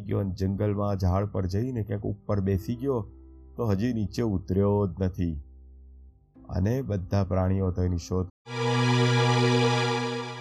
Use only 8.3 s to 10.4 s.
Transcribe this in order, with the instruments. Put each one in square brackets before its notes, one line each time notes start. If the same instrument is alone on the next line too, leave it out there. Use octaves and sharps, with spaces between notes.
[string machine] B2 A#4 G#5 B5 D6